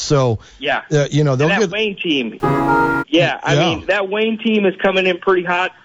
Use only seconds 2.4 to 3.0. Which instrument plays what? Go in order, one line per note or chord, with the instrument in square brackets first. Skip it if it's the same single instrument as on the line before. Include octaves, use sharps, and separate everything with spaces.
[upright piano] E2 C#3 E3 [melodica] G#4
[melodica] A#4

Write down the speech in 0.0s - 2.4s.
So yeah, uh, you know that get Wayne team.